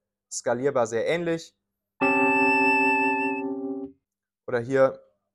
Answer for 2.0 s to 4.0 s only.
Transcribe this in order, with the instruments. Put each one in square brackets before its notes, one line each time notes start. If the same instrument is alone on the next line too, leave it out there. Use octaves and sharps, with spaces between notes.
[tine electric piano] C4 C#4 G4 [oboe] A5 [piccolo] E7